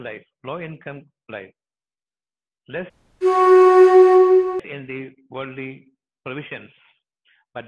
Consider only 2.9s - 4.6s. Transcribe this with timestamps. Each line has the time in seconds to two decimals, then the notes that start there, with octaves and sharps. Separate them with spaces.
3.22 F#4